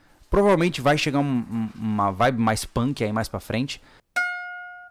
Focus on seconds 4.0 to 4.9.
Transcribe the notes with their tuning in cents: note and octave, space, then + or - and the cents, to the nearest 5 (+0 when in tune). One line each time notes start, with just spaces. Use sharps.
F5 +45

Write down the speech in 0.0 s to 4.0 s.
provavelmente vai chegar um- um- uma vibe mais punk aí mais pra frente,